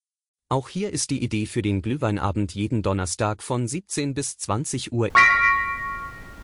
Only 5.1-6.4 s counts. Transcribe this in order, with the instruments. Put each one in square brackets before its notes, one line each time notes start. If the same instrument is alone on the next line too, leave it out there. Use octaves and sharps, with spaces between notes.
[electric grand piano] C#6 F6 A#6 B6 D7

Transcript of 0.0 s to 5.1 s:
Auch hier ist die Idee für den Glühweinabend jeden Donnerstag von 17 bis 20 Uhr